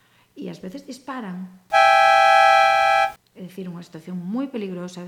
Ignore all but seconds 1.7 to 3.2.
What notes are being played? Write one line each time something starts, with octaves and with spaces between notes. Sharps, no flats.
E5 G5 G#5